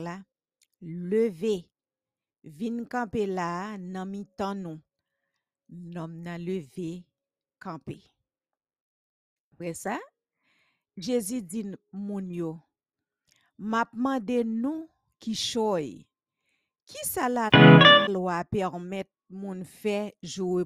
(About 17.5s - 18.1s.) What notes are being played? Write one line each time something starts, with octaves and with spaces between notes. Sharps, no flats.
C#3 E3 G#3 B3 B4
C#5
D5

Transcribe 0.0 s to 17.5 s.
la leve, vin kampe la nan mi tan nou. Nom nan leve, kampe. Après ça, Jésus dit moun yo, m'a mande nou ki choy, qui sa la